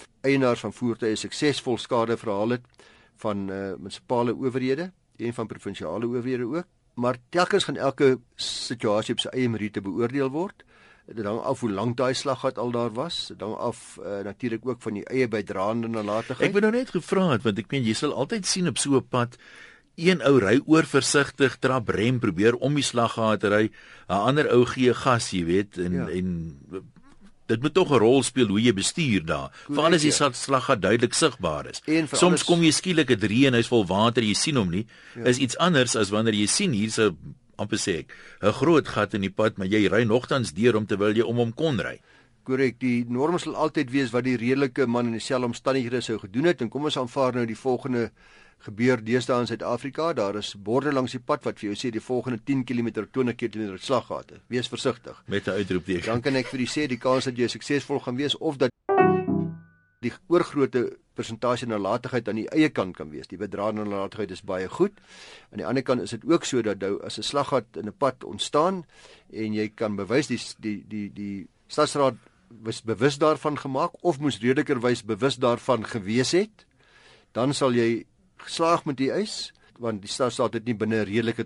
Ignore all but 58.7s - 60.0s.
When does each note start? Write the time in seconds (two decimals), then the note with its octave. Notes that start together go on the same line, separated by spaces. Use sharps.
58.89 G4
58.98 G2 E3 F#4
59.28 G2 E3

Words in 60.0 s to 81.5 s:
die oorgrootte persentasie nalatigheid aan die eie kant kan wees. Die bedraande nalatigheid is baie goed. Aan die ander kant is dit ook so dat nou as 'n slaggat in 'n pad ontstaan en jy kan bewys die die die die stadsraad was bewus daarvan gemaak of moes redelikerwys bewus daarvan gewees het, dan sal jy geslaag met die eis want die stadstaat het nie binne 'n redelike